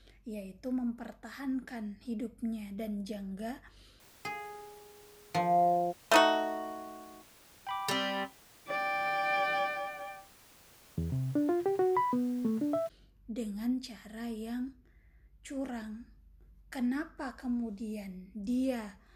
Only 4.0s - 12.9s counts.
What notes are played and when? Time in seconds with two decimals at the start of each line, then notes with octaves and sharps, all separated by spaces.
4.25 G#4
5.34 F3
6.11 A3 D#4 F#4
7.67 G5 B5 D6
7.88 G3 C4
8.68 D5 G5
10.98 E2
11.12 C3
11.35 D4
11.49 F4
11.66 G4
11.79 F#4
11.97 B5
12.13 B3
12.45 A3
12.61 D4
12.73 E5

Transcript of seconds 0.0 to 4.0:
yaitu mempertahankan hidupnya dan jangga